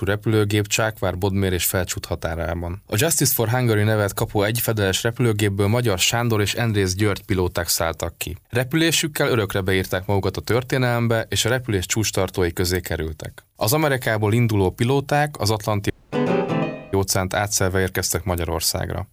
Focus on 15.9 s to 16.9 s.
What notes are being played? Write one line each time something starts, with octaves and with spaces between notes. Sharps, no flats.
D3 G#3 B3
F3 F#3 G#3 B3 D4 G4
D3 E3 A3 C4
D#5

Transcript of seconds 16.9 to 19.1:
óceánt átszelve érkeztek Magyarországra.